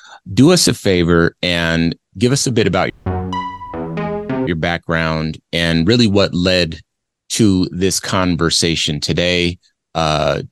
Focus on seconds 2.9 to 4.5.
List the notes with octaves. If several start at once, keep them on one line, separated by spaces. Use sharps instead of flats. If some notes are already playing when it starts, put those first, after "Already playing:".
F#2
B5
E2
G#3
C3